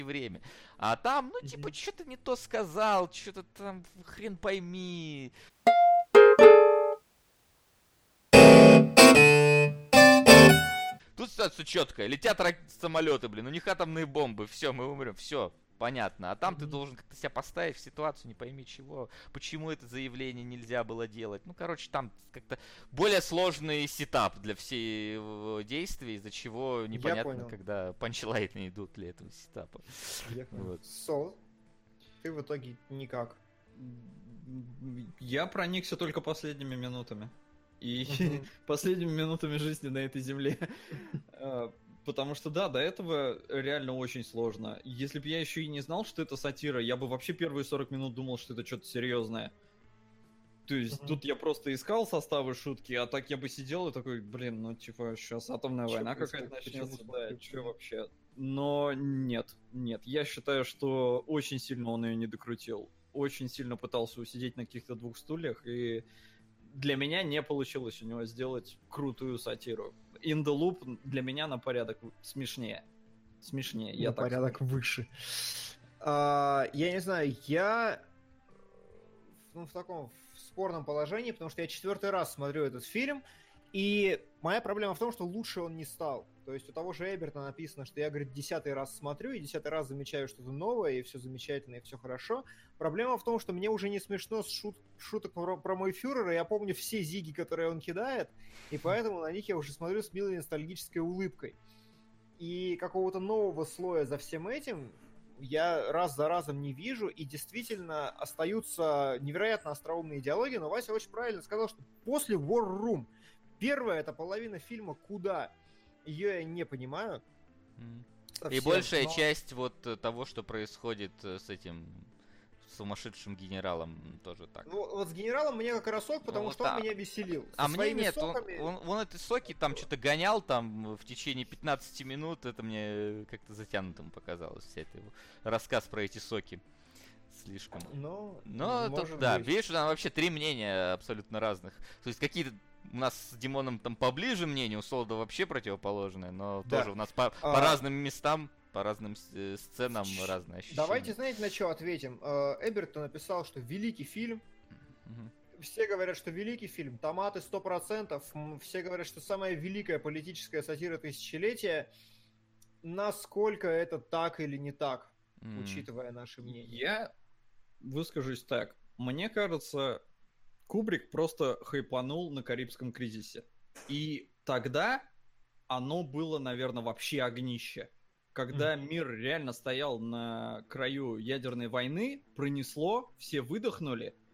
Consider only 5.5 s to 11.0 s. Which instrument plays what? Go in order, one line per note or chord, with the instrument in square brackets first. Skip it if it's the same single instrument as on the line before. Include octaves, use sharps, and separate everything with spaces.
[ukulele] F5
G#4 A#4 C5
G#4 A4 D5
[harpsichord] A2 C3 D#3 E3 F#3
B3 C4 E4 F#4 A#4 C5
D3
C4 D5
D#2 C3 A4 C5 D5 C#6
F#5